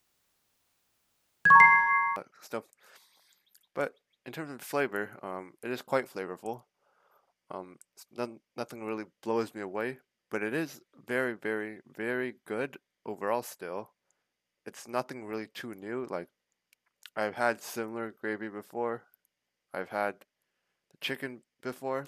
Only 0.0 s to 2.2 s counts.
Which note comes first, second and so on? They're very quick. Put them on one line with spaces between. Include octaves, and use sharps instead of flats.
G#6 C#6 A#5 C7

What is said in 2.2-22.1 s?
that stuff. But in terms of flavor, um, it is quite flavorful. Um, none, nothing really blows me away, but it is very, very, very good overall. Still, it's nothing really too new. Like I've had similar gravy before. I've had the chicken before.